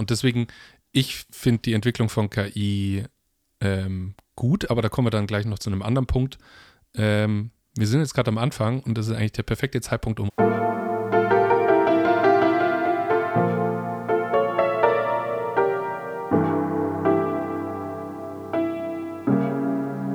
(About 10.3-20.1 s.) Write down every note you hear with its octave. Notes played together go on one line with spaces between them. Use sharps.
A2 G3 A#3 F4 A4
F4 A4
G4 A#4
G4 A#4
E4 G4
E4
F4
E4 G4
E4
F4
F4
F4 A4
A#2 F3 A#3
F4 A4
A4 C#5
C#5 E5
A#4 D5
G4 A#4
G2 E3 A3
E4 G4
E4
C#3 G3 A#3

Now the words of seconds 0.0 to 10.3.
Und deswegen, ich finde die Entwicklung von KI ähm, gut, aber da kommen wir dann gleich noch zu einem anderen Punkt. Ähm, wir sind jetzt gerade am Anfang und das ist eigentlich der perfekte Zeitpunkt, um